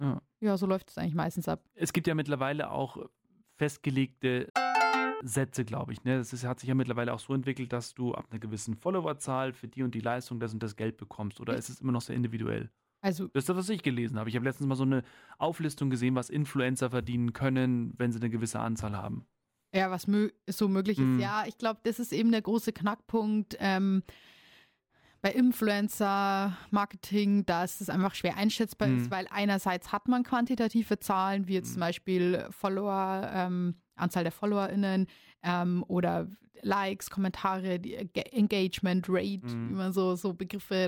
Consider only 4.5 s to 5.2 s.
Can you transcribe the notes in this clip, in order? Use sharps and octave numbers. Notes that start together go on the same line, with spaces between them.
C4 F#5
A4
F5
C4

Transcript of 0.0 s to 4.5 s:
ja. ja. so läuft es eigentlich meistens ab. Es gibt ja mittlerweile auch festgelegte